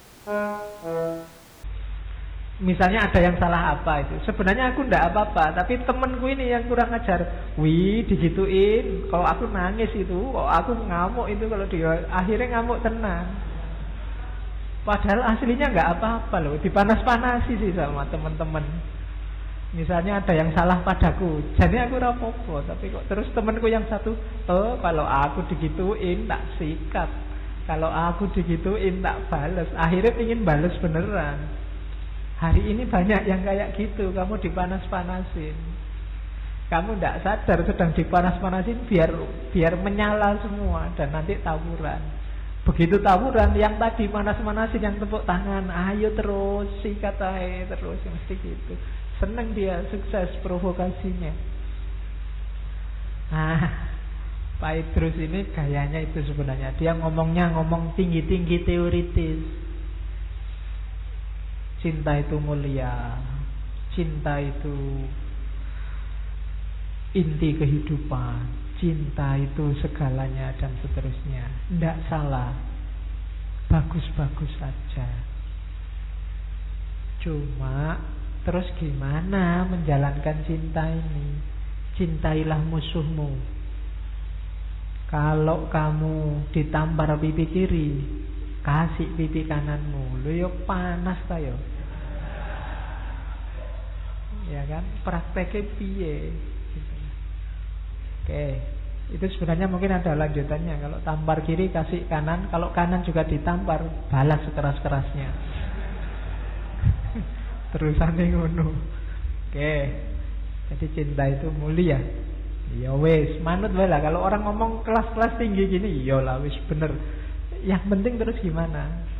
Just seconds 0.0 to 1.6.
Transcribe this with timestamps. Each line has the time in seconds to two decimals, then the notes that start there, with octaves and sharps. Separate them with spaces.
0.27 G#3
0.84 E3